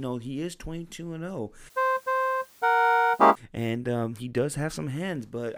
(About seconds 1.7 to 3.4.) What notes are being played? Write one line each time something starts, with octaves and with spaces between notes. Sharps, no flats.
C5
C5
A#4 F#5
G#3 A#3 C#4 E4 G4 G#4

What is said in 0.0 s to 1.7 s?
know, he is 22 and 0,